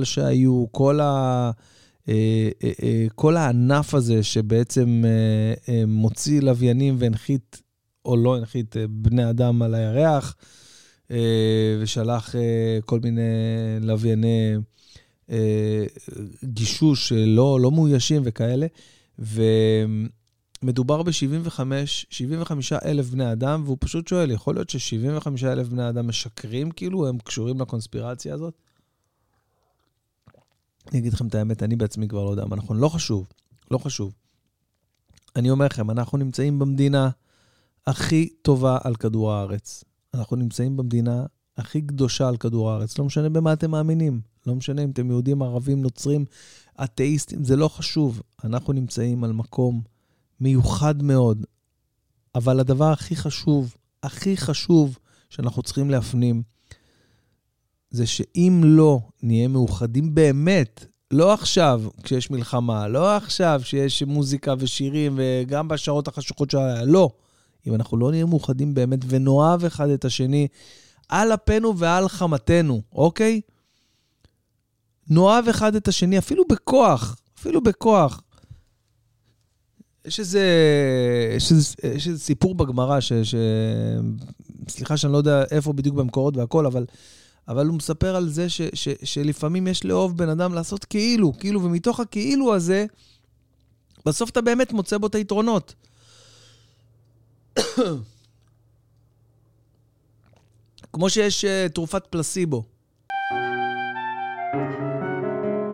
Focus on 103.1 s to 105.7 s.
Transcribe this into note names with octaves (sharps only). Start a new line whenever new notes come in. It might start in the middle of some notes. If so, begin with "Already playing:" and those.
Already playing: G5
B2
A5
G5
F5
C#3
C3 D#5
C#3 E5
F#3 F#5
G#3 E5
G#3 E5